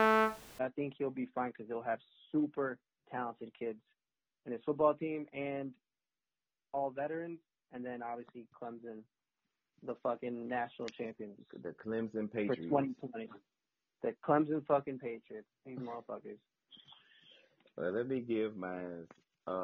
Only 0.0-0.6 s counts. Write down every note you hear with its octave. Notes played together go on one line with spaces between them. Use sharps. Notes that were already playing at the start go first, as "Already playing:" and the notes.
Already playing: A3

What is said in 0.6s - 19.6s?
I think he'll be fine because he'll have super talented kids in his football team and all veterans, and then obviously Clemson, the fucking national champions The Clemson for Patriots. 2020. The Clemson fucking Patriots. These motherfuckers. Well, let me give mine. Uh,